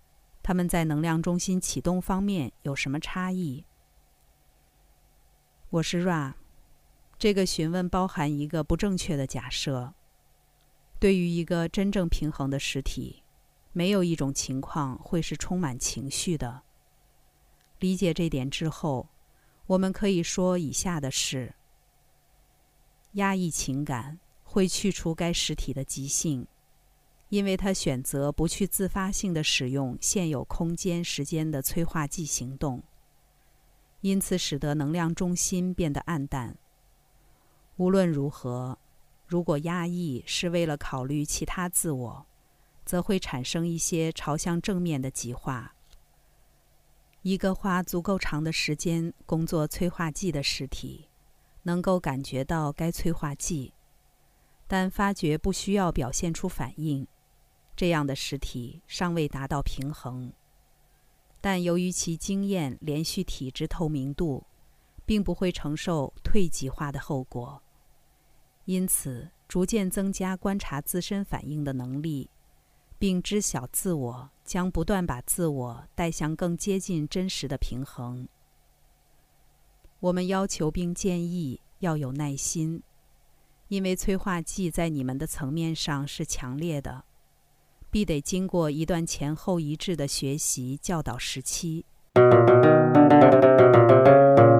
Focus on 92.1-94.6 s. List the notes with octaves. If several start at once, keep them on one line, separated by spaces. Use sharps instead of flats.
B2
A#2
B2
D#3
D3
D3
C3
C3
C3
B2
A#2
C3
C#3
A#2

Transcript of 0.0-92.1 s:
他们在能量中心启动方面有什么差异？我是 Ra。这个询问包含一个不正确的假设。对于一个真正平衡的实体，没有一种情况会是充满情绪的。理解这点之后，我们可以说以下的事：压抑情感会去除该实体的极性。因为他选择不去自发性的使用现有空间时间的催化剂行动，因此使得能量中心变得暗淡。无论如何，如果压抑是为了考虑其他自我，则会产生一些朝向正面的极化。一个花足够长的时间工作催化剂的实体，能够感觉到该催化剂，但发觉不需要表现出反应。这样的实体尚未达到平衡，但由于其经验连续体质透明度，并不会承受退极化的后果，因此逐渐增加观察自身反应的能力，并知晓自我将不断把自我带向更接近真实的平衡。我们要求并建议要有耐心，因为催化剂在你们的层面上是强烈的。必得经过一段前后一致的学习教导时期，